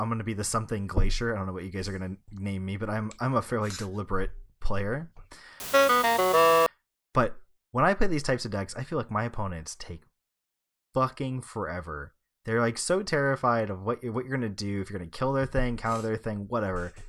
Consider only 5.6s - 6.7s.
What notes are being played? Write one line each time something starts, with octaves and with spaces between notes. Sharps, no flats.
C#4
B3
A#3
F#3
E3